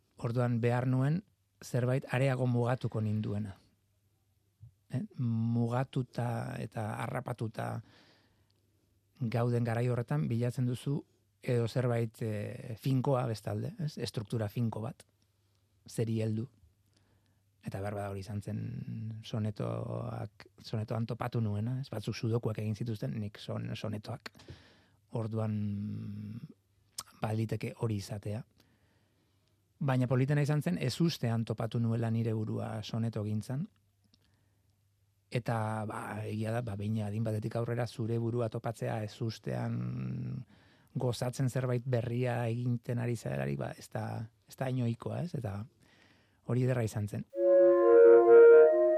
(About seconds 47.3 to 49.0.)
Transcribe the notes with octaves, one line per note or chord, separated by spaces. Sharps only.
F4 C#5
F4
A#4
F4
A#4 F5
D#5
C#5
F4 D#5
F4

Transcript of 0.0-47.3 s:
orduan behar nuen, zerbait areago mugatuko ninduena. Eh? Mugatuta eta harrapatuta gauden garai horretan, bilatzen duzu edo zerbait e, finkoa bestalde, ez? estruktura finko bat zeri heldu. Eta behar hori izan zen sonetoak, sonetoan topatu nuena, ez batzuk sudokuak egin zituzten, nik son, sonetoak orduan baliteke hori izatea. Baina politena izan zen, ez ustean topatu nuela nire burua soneto gintzan. Eta, ba, egia da, ba, baina adin batetik aurrera zure burua topatzea ez ustean gozatzen zerbait berria eginten ari zaerari, ba, ez da, ez da inoikoa, ez? Eta hori derra izan zen.